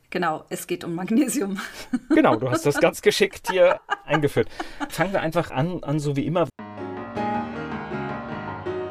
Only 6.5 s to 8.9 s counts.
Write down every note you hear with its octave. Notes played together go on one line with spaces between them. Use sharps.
G#2
F#3 C#4
A#1
A#2 G#3 D#4 G#4
D#2
D#3 A#3 C#4
C#2
C#3 G#3 F#4
A#1
G#2 D#3
F#2
F#3 D#4 F#4